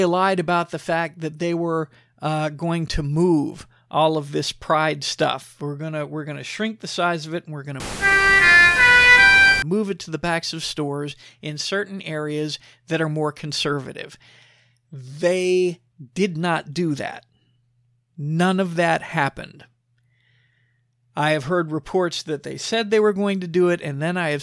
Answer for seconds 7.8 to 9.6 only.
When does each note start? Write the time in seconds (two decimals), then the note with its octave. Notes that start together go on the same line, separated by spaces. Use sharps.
8.03 G4
8.41 F4
8.78 B4
9.18 G5